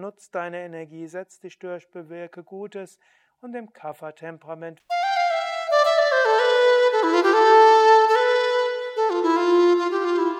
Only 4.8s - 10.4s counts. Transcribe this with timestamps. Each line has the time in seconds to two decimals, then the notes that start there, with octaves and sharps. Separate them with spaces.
4.90 F5
5.03 G5
5.16 F5
5.31 E5
5.71 D5
5.85 E5
5.98 D5
6.12 C5
6.25 A4
6.39 B4
6.92 A4
7.03 E4
7.14 F4
7.23 G4
7.33 A4
8.09 A4
8.16 B4
8.96 A4
9.10 F4
9.23 E4
9.37 F4
9.78 F4
9.91 G4
10.05 F4
10.18 E4